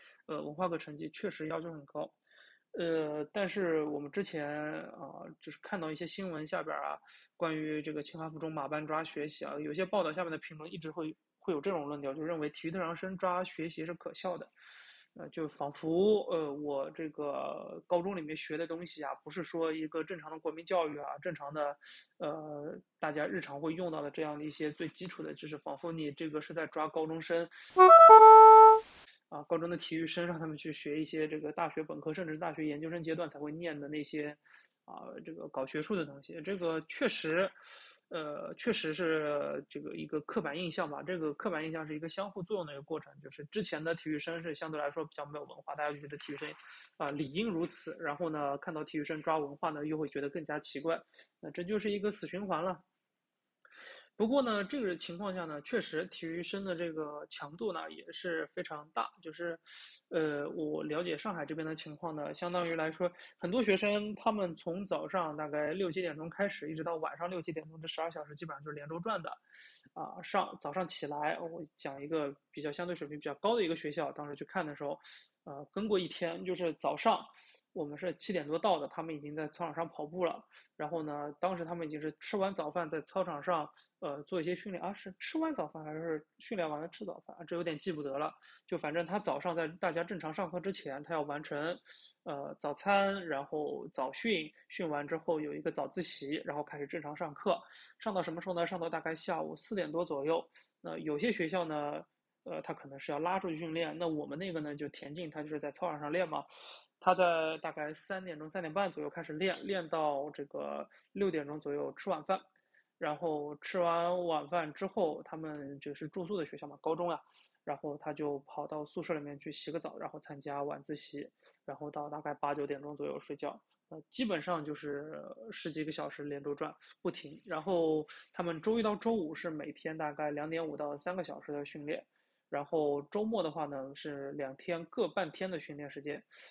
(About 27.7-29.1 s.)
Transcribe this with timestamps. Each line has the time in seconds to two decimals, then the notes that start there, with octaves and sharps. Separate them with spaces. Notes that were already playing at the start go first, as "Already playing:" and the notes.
27.79 F#4
27.89 E5
27.99 E5
28.10 A4
28.20 A4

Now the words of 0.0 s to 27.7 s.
呃，文化课成绩确实要求很高。呃，但是我们之前啊，就是看到一些新闻下边啊，关于这个清华附中马班抓学习啊，有些报道下面的评论一直会会有这种论调，就认为体育特长生抓学习是可笑的。呃，就仿佛呃，我这个高中里面学的东西啊，不是说一个正常的国民教育啊，正常的，呃，大家日常会用到的这样的一些最基础的知识，仿佛你这个是在抓高中生，